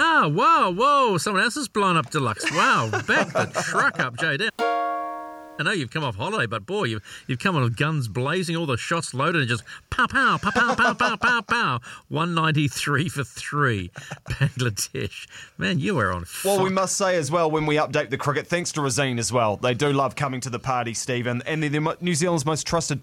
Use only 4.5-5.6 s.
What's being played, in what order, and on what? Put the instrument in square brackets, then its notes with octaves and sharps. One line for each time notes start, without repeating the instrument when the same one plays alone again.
[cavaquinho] D#4 A#4 C#5 F5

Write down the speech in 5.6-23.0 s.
I know you've come off holiday, but boy, you've, you've come on with guns blazing, all the shots loaded, and just pow, pow, pow, pow, pow, pow, pow, pow. 193 for three. Bangladesh. Man, you were on fire. Well, we must say as well when we update the cricket, thanks to Resene as well. They do love coming to the party, Stephen, and they're the New Zealand's most trusted